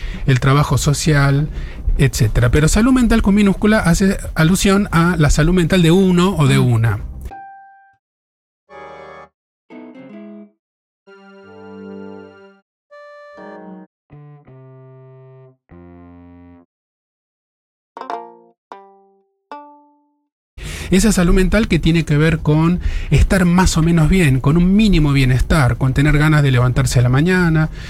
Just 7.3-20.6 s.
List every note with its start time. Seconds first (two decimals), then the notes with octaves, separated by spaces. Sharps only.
7.31 G5
8.70 D#2 F#3 G3 G#4 D5 C#6
9.70 B3 D#4 E4 A4
9.95 C#3 F#3 C4
10.09 G#3 E4
11.06 G3 F6
11.45 G2 A4
12.92 D5
13.37 D#3 F#3 G#3
14.13 D3
14.48 C3
15.71 F2
17.97 F#3 C4
18.10 F3 G#3 A#3
18.72 G3
19.51 D4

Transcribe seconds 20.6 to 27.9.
Esa salud mental que tiene que ver con estar más o menos bien, con un mínimo bienestar, con tener ganas de levantarse a la mañana,